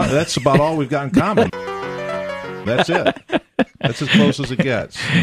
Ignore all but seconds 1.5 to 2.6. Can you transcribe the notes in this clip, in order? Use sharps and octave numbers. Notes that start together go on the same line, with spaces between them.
F#2 B4
G4
C#3 F#3 B4
D5
E5
F#2 D5
C#5
C#3 F#3 A#4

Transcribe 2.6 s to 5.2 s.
That's it. That's as close as it gets.